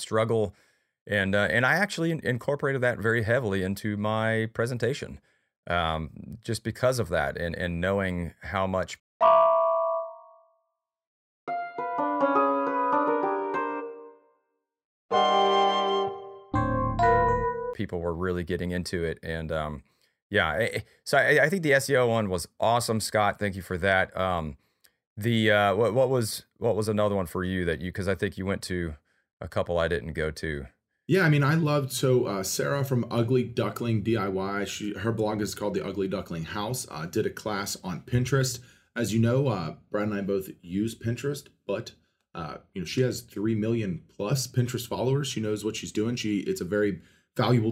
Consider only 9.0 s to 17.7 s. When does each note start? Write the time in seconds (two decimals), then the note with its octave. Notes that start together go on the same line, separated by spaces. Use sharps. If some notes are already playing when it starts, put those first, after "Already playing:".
9.21 E5 F5 A#5 B5 C#6 D6
11.48 F5
11.78 B4
11.98 D4
12.20 C#4
12.35 G#4
12.67 B4
12.92 D4
13.07 A#4
13.23 G4
13.54 C5
15.12 G3 D4 E4 G4 A#4 D#5 F#5 C6
16.54 D#1 A2 C4 D4 C5 C#5
16.99 F4 A#4 B4 B5
17.28 B4